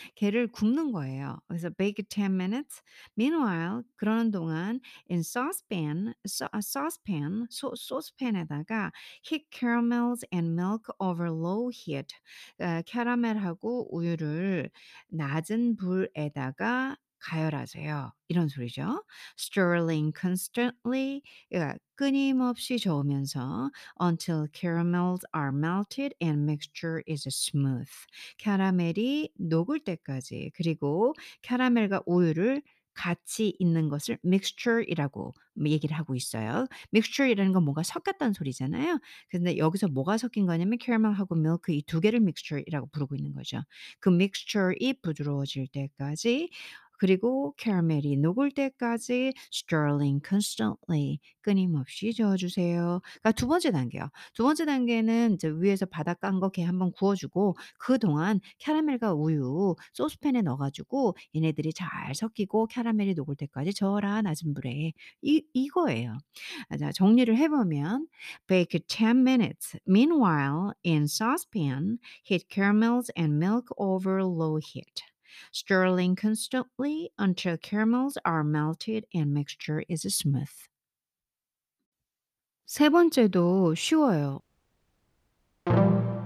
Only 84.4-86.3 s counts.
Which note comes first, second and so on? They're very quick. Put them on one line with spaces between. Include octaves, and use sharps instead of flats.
F3 A#2 E3 G3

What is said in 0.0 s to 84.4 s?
걔를 굽는 거예요. 그래서 bake 10 minutes. Meanwhile 그러는 동안 in saucepan 소 아 saucepan 소 소스팬에다가 heat caramels and milk over low heat. 어 캐러멜하고 우유를 낮은 불에다가 가열하세요. 이런 소리죠. Stirring constantly 예 끊임없이 저으면서 until caramels are melted and mixture is smooth. 캐러멜이 녹을 때까지 그리고 캐러멜과 우유를 같이 있는 것을 mixture이라고 얘기를 하고 있어요. mixture이라는 건 뭔가 섞였다는 소리잖아요. 근데 여기서 뭐가 섞인 거냐면 캐러멜하고 밀크 이 두 개를 mixture이라고 부르고 있는 거죠. 그 mixture이 부드러워질 때까지 그리고 캐러멜이 녹을 때까지 stirring constantly 끊임없이 저어 주세요. 그러니까 두 번째 단계요. 두 번째 단계는 이제 위에서 바닥 깐거 걔 한번 구워 주고 그 동안 캐러멜과 우유 소스팬에 넣어 가지고 얘네들이 잘 섞이고 캐러멜이 녹을 때까지 저어라 낮은 불에. 이 이거예요. 아 자 정리를 해 보면 bake 10 minutes. Meanwhile, in saucepan, heat caramels and milk over low heat. Stirring constantly until caramels are melted and mixture is smooth. 세 번째도 쉬워요.